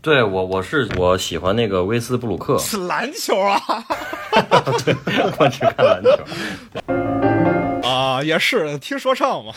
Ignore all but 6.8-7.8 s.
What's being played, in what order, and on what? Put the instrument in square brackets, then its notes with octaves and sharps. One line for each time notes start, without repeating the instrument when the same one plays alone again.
[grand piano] A1 C4 F4
A1
A2 D4 G4
F3 D4
C4 F4
A1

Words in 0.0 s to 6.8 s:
对我我是我喜欢那个威斯布鲁克，是篮球啊我只看篮球。